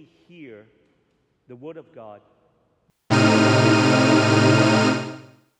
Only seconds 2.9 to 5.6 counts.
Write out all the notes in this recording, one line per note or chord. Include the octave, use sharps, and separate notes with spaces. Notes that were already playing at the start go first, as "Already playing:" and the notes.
A2 C3 D#4 F6 D#7